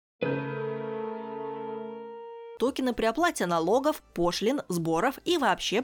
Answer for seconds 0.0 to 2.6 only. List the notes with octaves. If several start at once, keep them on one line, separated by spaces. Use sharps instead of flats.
C#3 A3 A#4 B4 G6